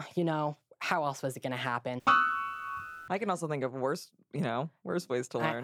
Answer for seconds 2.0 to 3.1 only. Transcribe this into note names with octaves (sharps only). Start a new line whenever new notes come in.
C#6 D#6 E6 F#6